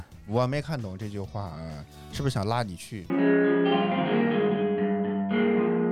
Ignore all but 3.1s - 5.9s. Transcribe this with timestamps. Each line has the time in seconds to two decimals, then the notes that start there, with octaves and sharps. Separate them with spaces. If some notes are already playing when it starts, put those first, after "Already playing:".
Already playing: F3 C#4
3.18 G#3
3.45 F3
3.66 G4
3.71 G2 F4
3.92 C4
3.98 D#3
4.06 G#3
4.11 A#3
4.25 G2
4.31 G#3
4.51 G#3
4.78 G2
5.05 G2
5.31 G#3 A#3
5.57 F3